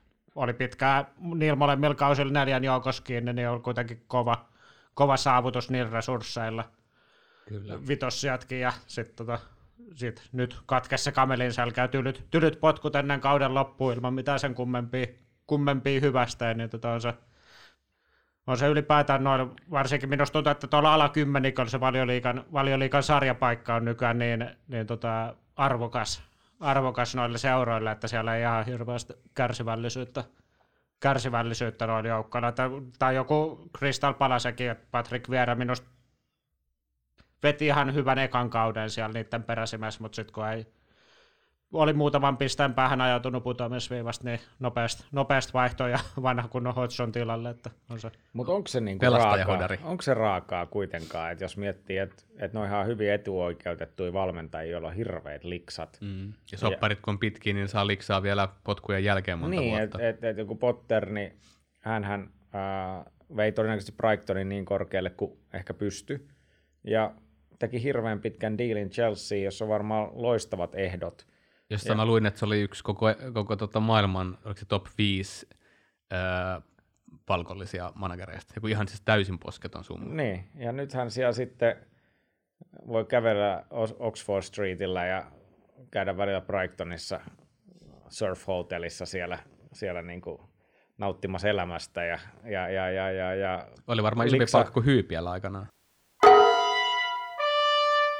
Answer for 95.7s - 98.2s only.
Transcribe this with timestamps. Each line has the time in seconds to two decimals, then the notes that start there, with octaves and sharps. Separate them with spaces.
96.23 G#4 A#4 F5 F#5 B5
97.40 D5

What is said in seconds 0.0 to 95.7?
oli pitkään niillä molemmilla kausilla neljän joukossa kiinni, niin oli kuitenkin kova, kova saavutus niillä resursseilla. Kyllä. Vitossijatkin ja sitten tota, sit nyt katkessa kamelin selkää tylyt, tylyt potkut ennen kauden loppuun ilman mitään sen kummempia, kummempia hyvästä, niin tota on se, on se ylipäätään noin, varsinkin minusta tuntuu, että tuolla alakymmeniköllä se valioliikan, valioliikan sarjapaikka on nykyään niin, niin tota, arvokas, arvokas noille seuroille, että siellä ei ihan hirveästi kärsivällisyyttä, kärsivällisyyttä noilla joukkoilla. Tai, joku Crystal Palasekin, että Patrick Vieira minusta veti ihan hyvän ekan kauden siellä niiden peräsimässä, mutta sitten kun ei, oli muutaman pisteen päähän ajautunut putoamisviivasta, niin nopeasti, nopeasti vaihtoja vanha kunnon Hodgson tilalle. Että on se. Mutta onko se, niinku raakaa, onko se raakaa kuitenkaan, että jos miettii, että et ne on ihan hyvin etuoikeutettuja valmentajia, joilla on hirveät liksat. Mm. Ja sopparit kun on pitkiä, niin saa liksaa vielä potkujen jälkeen monta niin, vuotta. Niin, että et, et joku Potter, niin hänhän äh, vei todennäköisesti Brightonin niin korkealle kuin ehkä pysty. Ja teki hirveän pitkän diilin Chelsea, jossa on varmaan loistavat ehdot. Josta ja. mä luin, että se oli yksi koko, koko tota maailman, oliko se top 5 öö, palkollisia managereista. Joku ihan siis täysin posketon summa. Niin, ja nythän siellä sitten voi kävellä Oxford Streetillä ja käydä välillä Brightonissa surf hotellissa siellä, siellä niin kuin nauttimassa elämästä. Ja, ja, ja, ja, ja, ja Oli varmaan isompi liksa, palkka kuin hyypiällä aikanaan.